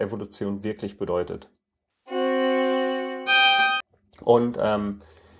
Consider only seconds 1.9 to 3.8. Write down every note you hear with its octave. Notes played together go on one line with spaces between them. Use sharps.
C4 F#4
G5 D#6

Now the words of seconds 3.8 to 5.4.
Und ähm,